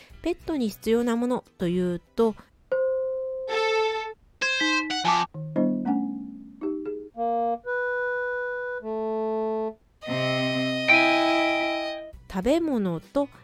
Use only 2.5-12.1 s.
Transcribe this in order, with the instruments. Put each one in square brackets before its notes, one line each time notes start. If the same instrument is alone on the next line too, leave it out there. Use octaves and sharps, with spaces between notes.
[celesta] C5
[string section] A4
[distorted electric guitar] C5 [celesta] G#6
[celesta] D#4 B6
[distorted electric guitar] F#5
[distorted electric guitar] F2 [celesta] G#5 A5 D6
[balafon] D#3
G3 B3 D4 E4 C5 D#5
A3 C#4 D4 F#5 G#5
D#4 G4
G#4
[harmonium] A#3
B4
A3
[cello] C3 C4 [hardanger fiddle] D#5
[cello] E4 [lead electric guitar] G5 G#5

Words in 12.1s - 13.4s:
食べ物と